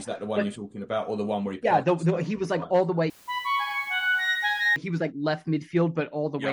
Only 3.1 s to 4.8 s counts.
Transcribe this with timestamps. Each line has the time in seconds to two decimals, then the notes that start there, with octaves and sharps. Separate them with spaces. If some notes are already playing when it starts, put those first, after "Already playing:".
3.28 B5
3.45 C#6
3.59 G#5
3.72 C#7
3.90 F#5
4.02 F#6
4.18 A#6
4.43 G#5
4.59 A#6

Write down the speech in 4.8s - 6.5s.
He was like left midfield, but all the yeah.